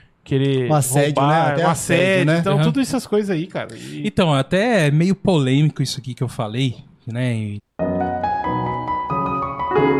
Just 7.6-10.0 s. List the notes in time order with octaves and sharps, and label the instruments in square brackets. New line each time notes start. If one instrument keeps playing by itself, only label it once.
[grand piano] F#2 F#3 B3 D#5
F#5
G#5
B2 F#3 B3 D#4 B5
B5
B5
C#3 F#3 C#4 D#6
D#6
C#6
B5
F#4
C#3 B3 D#4 G#4